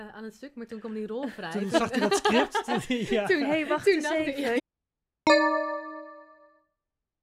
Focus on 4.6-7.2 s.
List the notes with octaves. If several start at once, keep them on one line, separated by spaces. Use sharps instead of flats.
D#4 D5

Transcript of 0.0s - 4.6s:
aan het stuk, maar toen kwam die rol vrij. Toen zag hij dat script. ja. Toen- Hé, hey, wacht Toen eens even.